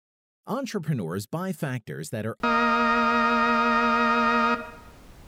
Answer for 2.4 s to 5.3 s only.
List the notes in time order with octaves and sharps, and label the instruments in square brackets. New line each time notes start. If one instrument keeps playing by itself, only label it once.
[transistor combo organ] A#3 D#5